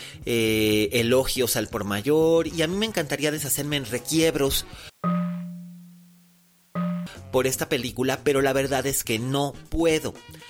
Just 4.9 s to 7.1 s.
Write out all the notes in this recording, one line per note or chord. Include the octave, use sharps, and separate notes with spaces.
F3
F3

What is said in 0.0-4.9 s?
eh, elogios al por mayor, y a mí me encantaría deshacerme en requiebros